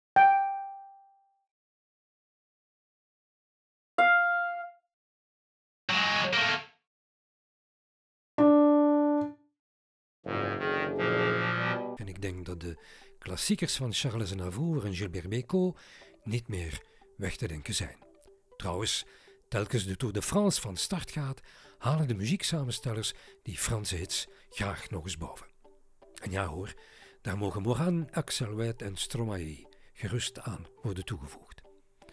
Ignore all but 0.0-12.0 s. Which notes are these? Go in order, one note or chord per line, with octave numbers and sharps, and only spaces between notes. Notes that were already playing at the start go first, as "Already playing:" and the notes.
G5
F5
F#3 G#3
A3 A#3
D4
F#1 E2 G#2 F3 G3
D3 D#3 D4 G#4
A#2 F3
B2 G3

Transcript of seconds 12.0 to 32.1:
En ik denk dat de klassiekers van Charles Aznavour en Gilbert Bécaud niet meer weg te denken zijn. Trouwens, telkens de Tour de France van start gaat, halen de muzieksamenstellers die Franse hits graag nog eens boven. En ja hoor, daar mogen Moran, Axel en Stromae gerust aan worden toegevoegd.